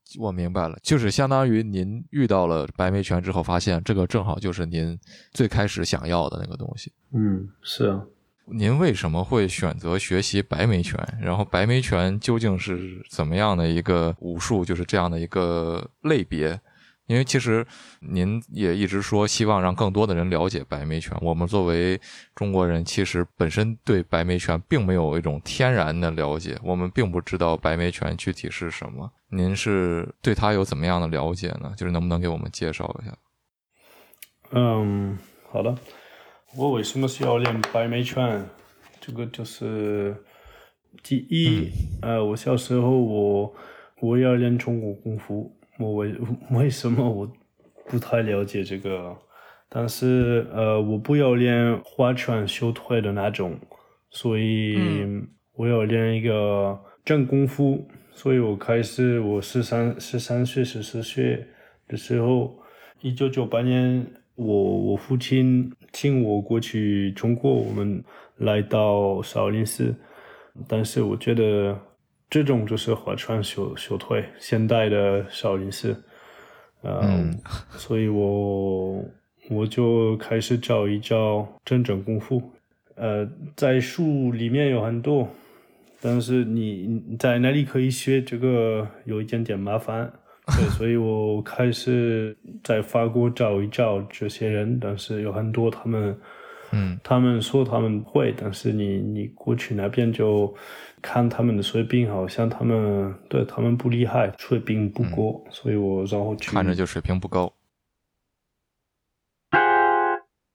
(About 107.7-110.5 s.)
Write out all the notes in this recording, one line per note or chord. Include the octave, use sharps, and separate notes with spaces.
F4 G4 G#4 C5 F#5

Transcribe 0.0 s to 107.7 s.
我明白了，就是相当于您遇到了白眉拳之后，发现这个正好就是您最开始想要的那个东西。嗯，是啊。您为什么会选择学习白眉拳？然后白眉拳究竟是怎么样的一个武术？就是这样的一个类别？因为其实您也一直说希望让更多的人了解白眉拳。我们作为中国人，其实本身对白眉拳并没有一种天然的了解，我们并不知道白眉拳具体是什么。您是对它有怎么样的了解呢？就是能不能给我们介绍一下？嗯，好的。我为什么需要练白眉拳？这个就是第一，呃，我小时候我我要练中国功夫，我为为什么我不太了解这个？但是呃，我不要练划拳修腿的那种，所以我要练一个真功夫。所以我开始，我十三十三岁十四岁的时候，一九九八年，我我父亲请我过去中国，我们来到少林寺。但是我觉得这种就是花拳绣绣腿，现代的少林寺。嗯，所以我。我就开始找一找真正功夫，呃，在书里面有很多，但是你在哪里可以学这个有一点点麻烦，对， 所以我开始在法国找一找这些人，但是有很多他们，嗯，他们说他们会，但是你你过去那边就看他们的水平，好像他们对他们不厉害，水平不高，所以我然后去看着就水平不高。